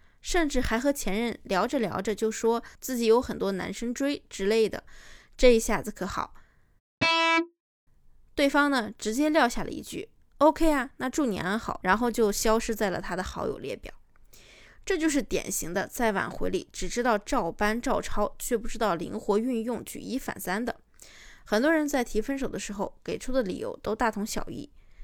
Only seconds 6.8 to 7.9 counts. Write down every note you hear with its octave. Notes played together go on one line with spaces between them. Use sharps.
E4